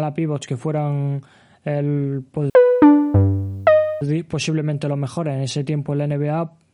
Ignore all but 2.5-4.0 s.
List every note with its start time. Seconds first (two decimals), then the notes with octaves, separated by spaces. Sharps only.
2.55 B4
2.82 D4
3.14 G2
3.67 D#5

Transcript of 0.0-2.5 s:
la pivots que fueran el,